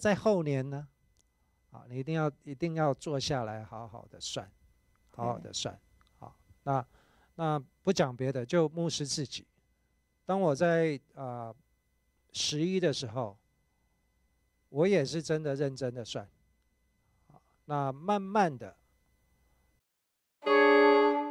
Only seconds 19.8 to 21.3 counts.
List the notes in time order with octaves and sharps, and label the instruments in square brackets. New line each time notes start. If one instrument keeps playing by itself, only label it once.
[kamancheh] D4 [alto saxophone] G#4 [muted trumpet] C#5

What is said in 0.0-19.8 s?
在后年呢？啊，你一定要一定要坐下来，好好的算，好好的算。好，那那不讲别的，就牧师自己。当我在啊十一的时候，我也是真的认真的算。好，那慢慢的、